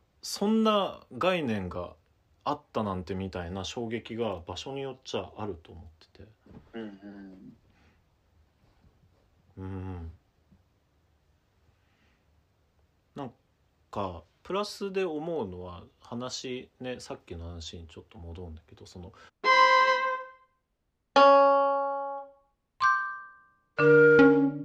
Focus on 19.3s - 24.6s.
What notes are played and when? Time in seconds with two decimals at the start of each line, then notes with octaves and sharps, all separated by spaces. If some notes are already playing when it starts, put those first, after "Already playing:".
19.45 C5 B5 C6
21.16 C#4
22.81 C6 D6 G6
23.79 D3 D4 A#4
24.19 C#4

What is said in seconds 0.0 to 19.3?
そんな概念があったなんてみたいな衝撃が場所によっちゃあると思ってて。うんうん。うんなんかプラスで思うのは話ねさっきの話にちょっと戻るんだけどその